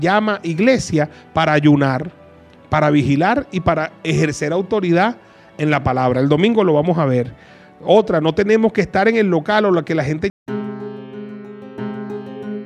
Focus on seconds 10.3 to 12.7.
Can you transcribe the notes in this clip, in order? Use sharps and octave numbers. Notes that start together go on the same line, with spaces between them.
C3 G#3
G#3
G#4
C4
G#3
G#3
G#4
C4
C3 G#3
G#3
G#4
C4
G#3